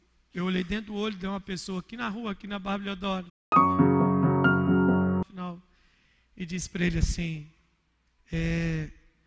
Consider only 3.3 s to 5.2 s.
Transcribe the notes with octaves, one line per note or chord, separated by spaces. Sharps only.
D#6
F#2 C#6
C#3 F#3
F#2
C#3 F#3
F#2 F6
C#3 F#3
F#2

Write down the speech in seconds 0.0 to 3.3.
eu olhei dentro do olho de uma pessoa aqui na rua, aqui na Bárbara no